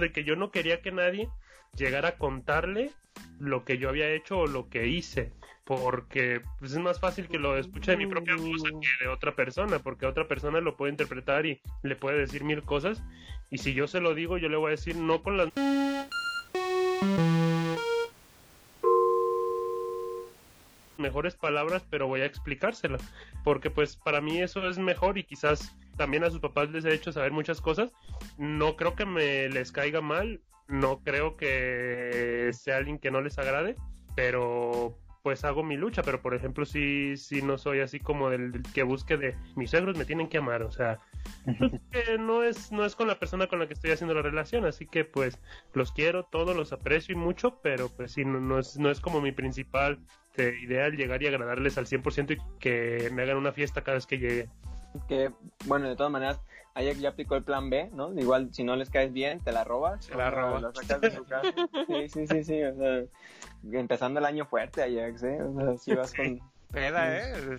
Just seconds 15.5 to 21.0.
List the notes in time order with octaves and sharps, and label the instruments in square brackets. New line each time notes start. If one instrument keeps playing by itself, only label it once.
[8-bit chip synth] C#4
F6
F#4
G3
E3
A#4
[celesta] F#4 A4 A#4 C6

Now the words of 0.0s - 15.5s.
de que yo no quería que nadie llegara a contarle lo que yo había hecho o lo que hice. Porque pues, es más fácil que lo escuche de mi propia voz que de otra persona, porque otra persona lo puede interpretar y le puede decir mil cosas, y si yo se lo digo, yo le voy a decir no con las